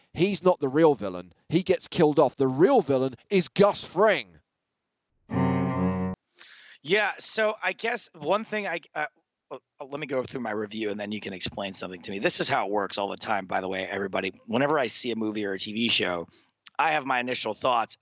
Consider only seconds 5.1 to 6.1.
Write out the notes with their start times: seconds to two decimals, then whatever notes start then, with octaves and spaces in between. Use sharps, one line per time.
5.31 F#2 C3
5.74 F#2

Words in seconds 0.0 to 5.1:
he's not the real villain. He gets killed off. The real villain is Gus Fring.